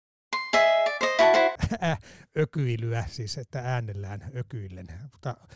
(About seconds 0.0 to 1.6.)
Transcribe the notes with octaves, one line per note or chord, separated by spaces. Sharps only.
C6
G#4 D#5 E5
D5
C5 D#5
E4 F#4 G#5 A5
E4 F#4 C5